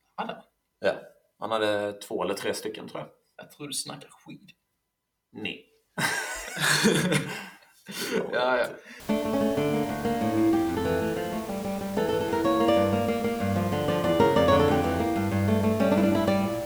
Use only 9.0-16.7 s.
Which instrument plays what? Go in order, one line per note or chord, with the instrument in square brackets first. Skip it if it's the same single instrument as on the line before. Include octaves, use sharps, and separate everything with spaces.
[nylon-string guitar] A3 D4
A3
C#4
A3
D3 D4
A#3
D2
A#3
A2
A#3
F2 G4
F2
A4
E3
A3
F3
A3
G3
G3
G3
E3 A4
A4
E3
A4
E2 A#4
A#3 C#5
A#3
D5
G2
A#3
A#3
A#3
G2
F3
D3
F3 D5
E2 D5
C#3 A#4
F2 D5
D3 C#5
A4
F2 G4
E3
A#3
G2
G2
A3
A3
G3 C#4
D4
G2 E4
D4
G3 E4
G3 D5
A#2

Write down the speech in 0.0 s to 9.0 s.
Hade han? Ja. Han hade två eller tre stycken tror jag. Jag tror du snackar skit. Nej. Ja, ja.